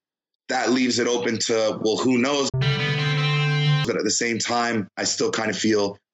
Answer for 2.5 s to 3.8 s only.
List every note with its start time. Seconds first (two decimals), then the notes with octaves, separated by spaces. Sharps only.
2.54 C3
2.62 D3 G3
2.80 B3
2.98 C4
3.17 C4